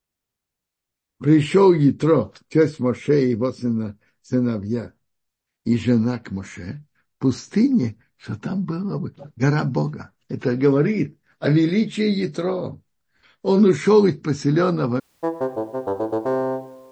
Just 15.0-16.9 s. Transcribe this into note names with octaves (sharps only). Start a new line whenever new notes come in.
E3
C3
A2
C3
G2
A2
A2
C3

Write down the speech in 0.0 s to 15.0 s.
Пришел Ятро, тесть Моше и его сына, сыновья, и жена к Моше в пустыне, что там была гора Бога. Это говорит о величии Ятро. Он ушел из поселенного